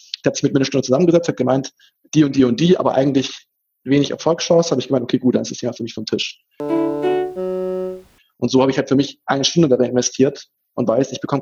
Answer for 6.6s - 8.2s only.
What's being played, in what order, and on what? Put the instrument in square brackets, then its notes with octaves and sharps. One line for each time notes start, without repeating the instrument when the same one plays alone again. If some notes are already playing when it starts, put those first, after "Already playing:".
Already playing: [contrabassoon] D3
[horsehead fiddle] E4
F#4
[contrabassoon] F#3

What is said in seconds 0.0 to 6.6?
Der hat sich mit mir eine Stunde zusammengesetzt, hat gemeint, die und die und die, aber eigentlich wenig Erfolgschance, habe ich gemeint, okay, gut, dann ist das Thema für mich vom Tisch.